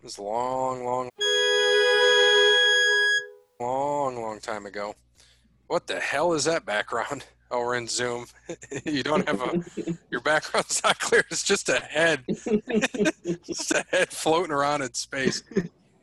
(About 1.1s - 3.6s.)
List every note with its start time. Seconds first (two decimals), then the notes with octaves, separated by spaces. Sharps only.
1.20 G#4 B4 G#6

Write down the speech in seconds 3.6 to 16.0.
long, long time ago. What the hell is that background? Oh, we're in Zoom. you don't have a your background's not clear. It's just a head, just a head floating around in space.